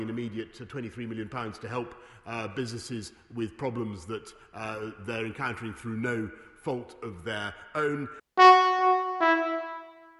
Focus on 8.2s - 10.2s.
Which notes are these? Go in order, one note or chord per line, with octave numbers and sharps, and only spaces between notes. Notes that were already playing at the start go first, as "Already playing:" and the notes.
F#4
F#4
E4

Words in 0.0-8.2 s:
an immediate 23 million pounds to help businesses with problems that they're encountering through no fault of their own.